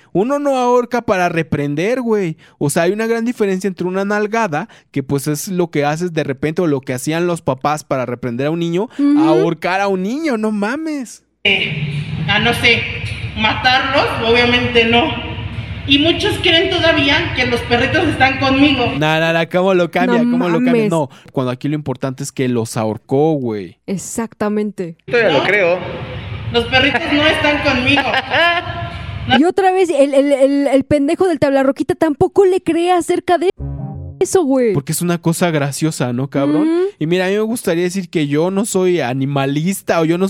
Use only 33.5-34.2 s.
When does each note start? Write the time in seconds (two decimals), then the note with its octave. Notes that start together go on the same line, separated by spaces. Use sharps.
33.59 C#2 C#3
33.77 C3 D#3 G3
33.95 F2